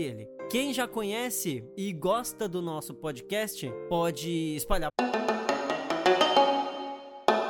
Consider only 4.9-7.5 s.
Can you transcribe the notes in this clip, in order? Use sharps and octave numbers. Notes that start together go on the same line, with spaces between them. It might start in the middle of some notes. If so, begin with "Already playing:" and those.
B3
A3
A3
C#3
D#3
E3
F#3
D#4
C#4
A3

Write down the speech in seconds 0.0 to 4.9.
ele. Quem já conhece e gosta do nosso podcast, pode espalhar